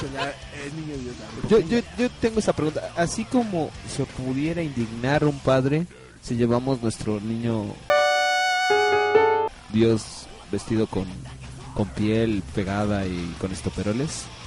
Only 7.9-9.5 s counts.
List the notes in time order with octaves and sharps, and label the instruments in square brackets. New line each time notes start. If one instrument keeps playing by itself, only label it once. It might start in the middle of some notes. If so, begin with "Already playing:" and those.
Already playing: [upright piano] D5 [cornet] F#5
[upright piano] G#4
G#4
A4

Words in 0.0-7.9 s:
el niño Dios. Yo, yo, yo tengo esa pregunta. Así como se pudiera indignar un padre si llevamos nuestro niño